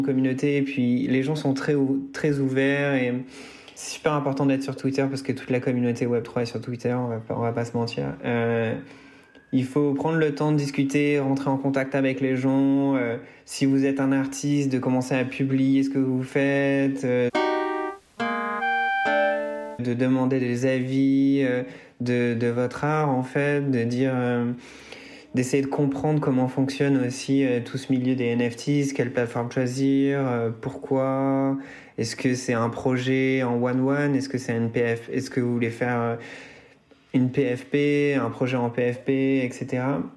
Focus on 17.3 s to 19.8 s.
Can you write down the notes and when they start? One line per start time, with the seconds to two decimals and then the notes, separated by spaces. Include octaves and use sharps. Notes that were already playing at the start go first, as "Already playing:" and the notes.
17.35 D#4 F#4 G4
18.20 G#3 A#3
18.61 G5
19.05 A3 D4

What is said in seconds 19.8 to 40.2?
de demander des avis euh, de, votre art en fait, de dire, d'essayer de comprendre comment fonctionne aussi tout ce milieu des NFTs, quelle plateforme choisir, pourquoi, est-ce que c'est un projet en one one, est-ce que c'est une PF, est-ce que vous voulez faire une PFP, un projet en PFP, etc.